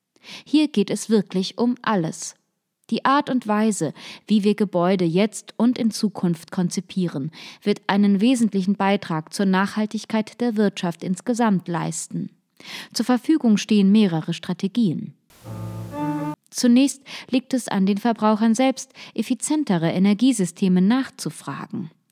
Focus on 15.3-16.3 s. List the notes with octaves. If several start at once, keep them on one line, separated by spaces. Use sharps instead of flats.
A#1 A2
D#3 D4